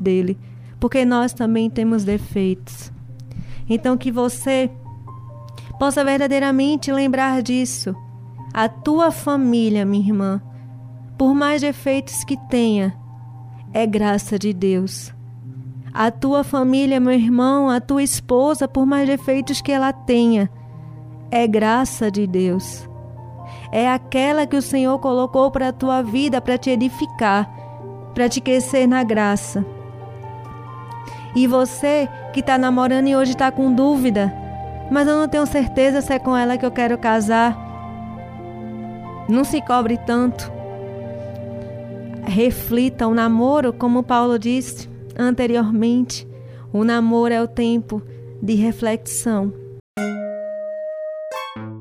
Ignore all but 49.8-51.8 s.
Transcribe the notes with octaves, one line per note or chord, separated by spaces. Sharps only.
G#3 F5 F#5
D#5
C5 A5 C#6
A2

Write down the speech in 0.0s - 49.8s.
dele, porque nós também temos defeitos. Então que você possa verdadeiramente lembrar disso. A tua família, minha irmã, por mais defeitos que tenha, é graça de Deus. A tua família, meu irmão, a tua esposa, por mais defeitos que ela tenha, é graça de Deus. É aquela que o Senhor colocou para a tua vida para te edificar, para te crescer na graça. E você que está namorando e hoje está com dúvida, mas eu não tenho certeza se é com ela que eu quero casar. Não se cobre tanto reflita o namoro, como Paulo disse anteriormente. O namoro é o tempo de reflexão.